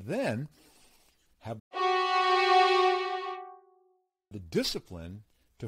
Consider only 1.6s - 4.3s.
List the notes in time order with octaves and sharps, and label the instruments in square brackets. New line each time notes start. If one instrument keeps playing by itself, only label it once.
[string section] F#4 G4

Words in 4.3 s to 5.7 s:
the discipline to